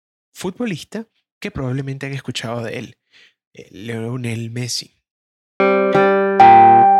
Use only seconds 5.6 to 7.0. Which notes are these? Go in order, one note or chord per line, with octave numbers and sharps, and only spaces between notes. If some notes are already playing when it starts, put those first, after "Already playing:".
Already playing: G3 C4
G3
A#2 G5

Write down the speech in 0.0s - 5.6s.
futbolista que probablemente han escuchado de él, eh, Leonel Messi.